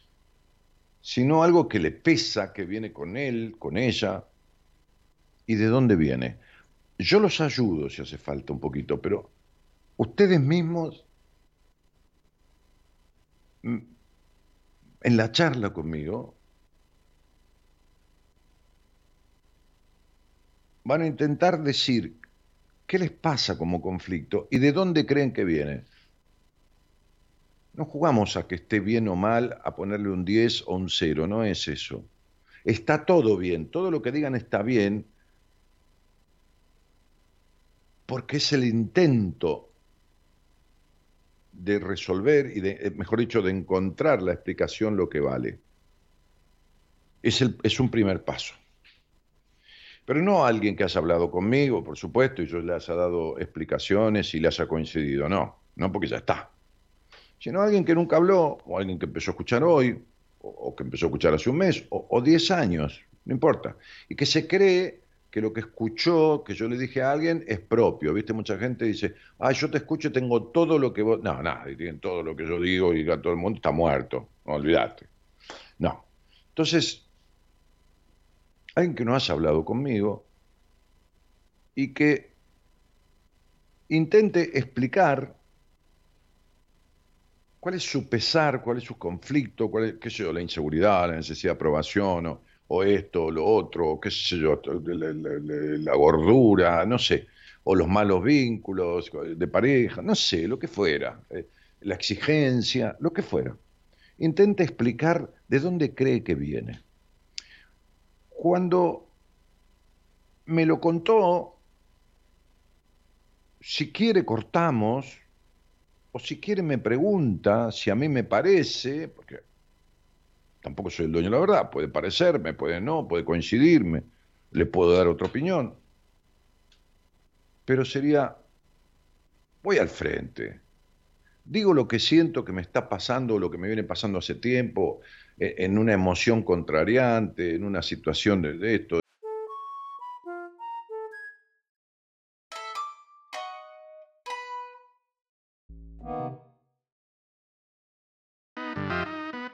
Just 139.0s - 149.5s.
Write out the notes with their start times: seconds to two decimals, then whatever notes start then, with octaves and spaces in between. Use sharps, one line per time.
139.23 A4
139.48 C#6
140.00 B5
140.25 F4
140.59 A#5
140.90 A4
141.12 G#6
142.52 A4 E5
142.75 D6
143.33 D#5 F#5 C#6
144.26 B4 B5
145.69 A1
146.01 D#3 A#3 B3
146.19 C3
148.57 B3 D#4
148.76 G2 D3
148.90 F2 F4 G4 D#5 E5
149.06 D#4
149.33 B3